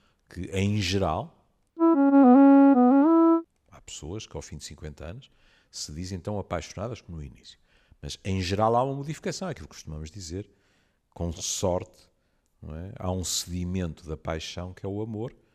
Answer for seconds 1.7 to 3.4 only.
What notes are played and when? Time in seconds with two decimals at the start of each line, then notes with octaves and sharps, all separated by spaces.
1.79 E4
1.95 C#4
2.11 C#4
2.24 B3
2.35 C#4
2.75 B3
2.91 C#4
3.06 E4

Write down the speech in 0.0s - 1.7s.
que, em geral,